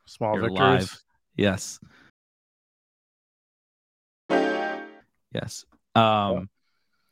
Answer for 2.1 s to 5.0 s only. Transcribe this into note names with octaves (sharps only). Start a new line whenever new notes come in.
F#3 A3 C#4 D#4 F4 G4